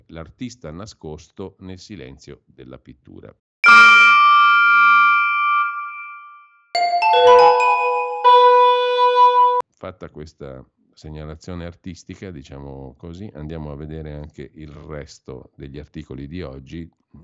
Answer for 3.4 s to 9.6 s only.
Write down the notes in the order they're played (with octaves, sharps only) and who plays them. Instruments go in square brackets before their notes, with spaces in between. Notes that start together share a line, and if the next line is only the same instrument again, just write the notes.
[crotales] D6 F6 D7
[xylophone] F5
A5
B4
B5
G#5
D#7
[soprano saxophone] B4